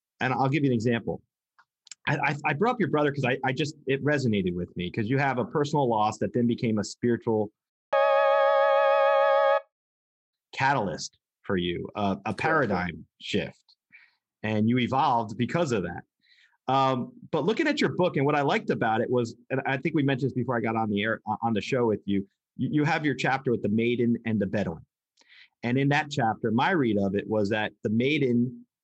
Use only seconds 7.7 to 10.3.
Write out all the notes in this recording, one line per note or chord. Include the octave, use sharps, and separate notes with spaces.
C#5 D#5 G#5